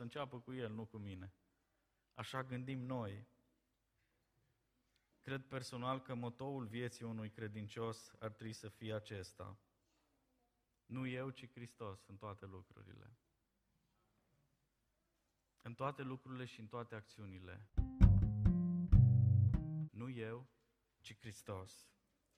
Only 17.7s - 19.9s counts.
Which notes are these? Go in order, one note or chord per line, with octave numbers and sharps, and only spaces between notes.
C4
G1 F2
G#2
G2 F3
G2 B2
D#3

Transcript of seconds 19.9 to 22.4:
Nu eu, ci Hristos.